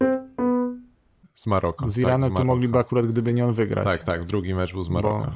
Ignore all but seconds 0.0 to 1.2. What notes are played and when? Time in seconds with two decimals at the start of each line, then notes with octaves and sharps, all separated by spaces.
0.01 C4
0.38 B3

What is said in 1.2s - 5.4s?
Z Maroko. Z Iranem tak, to mogliby akurat, gdyby nie on wygrać. Tak, tak, drugi mecz był z Maroko.